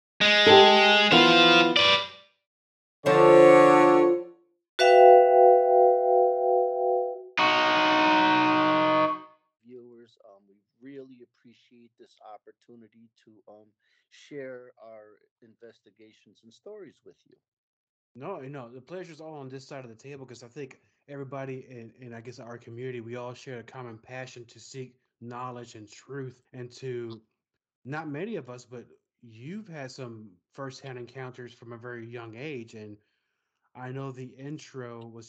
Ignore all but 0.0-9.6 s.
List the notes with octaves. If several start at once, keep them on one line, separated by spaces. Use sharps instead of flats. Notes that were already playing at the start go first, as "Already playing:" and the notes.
G#3
G4 A4
E3 B3 F4 C5 F5
B4 D5
D3 F3 F4 C5 C#5
F#4 B4 E5 F5 G5
D#4 F#4